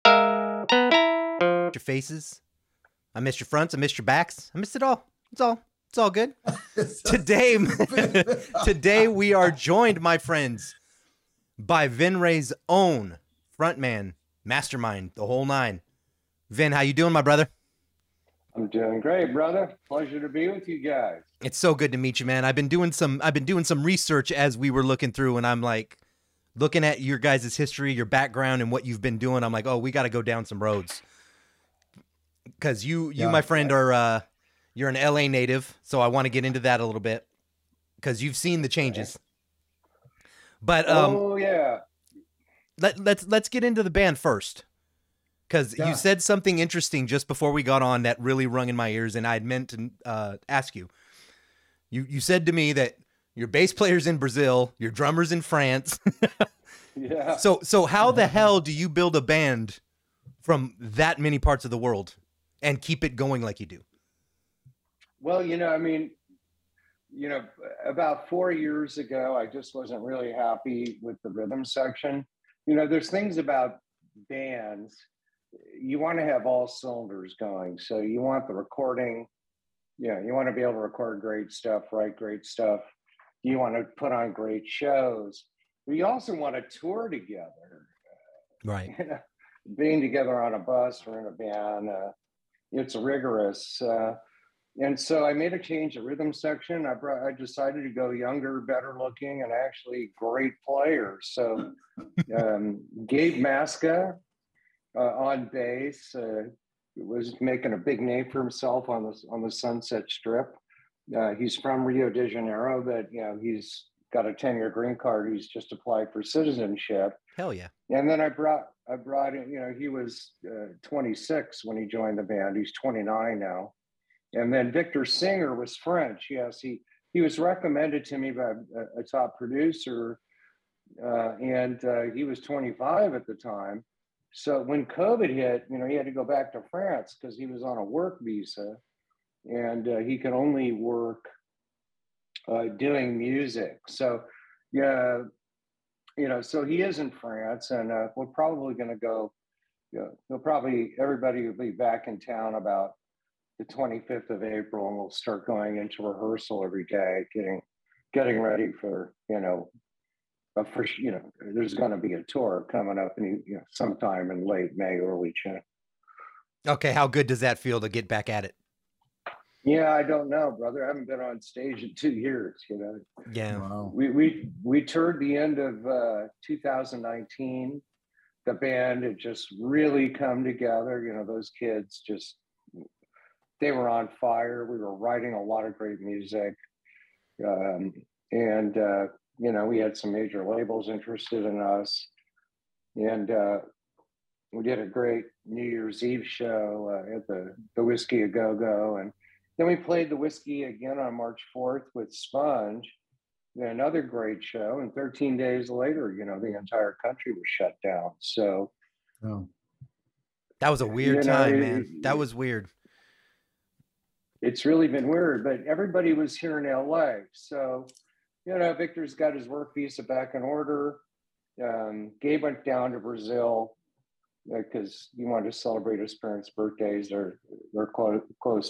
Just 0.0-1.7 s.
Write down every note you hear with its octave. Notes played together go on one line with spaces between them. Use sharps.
G#3 A#4 E5 F5 A#5
B3 A#5
E4 A#5
F3